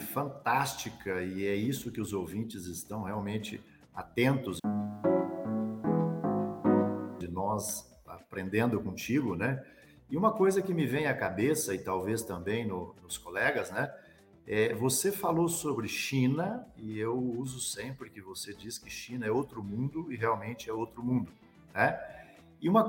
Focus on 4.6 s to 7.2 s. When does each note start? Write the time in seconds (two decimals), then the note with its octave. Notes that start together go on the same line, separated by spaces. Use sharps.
4.64 G#2
5.04 F#3 C#4 E4
5.45 A2
5.84 E3 G#3 B3
6.24 G#1
6.64 G#2 F#3 B3 D#4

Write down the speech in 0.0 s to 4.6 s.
fantástica, e é isso que os ouvintes estão realmente atentos